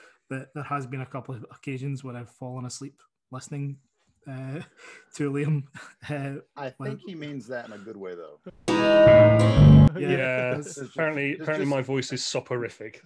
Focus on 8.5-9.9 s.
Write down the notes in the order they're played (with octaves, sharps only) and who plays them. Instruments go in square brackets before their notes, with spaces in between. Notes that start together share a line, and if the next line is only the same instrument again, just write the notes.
[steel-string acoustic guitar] E3 G#3 D#4
[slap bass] A2
[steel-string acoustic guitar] C4 C#4
[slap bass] G1 A3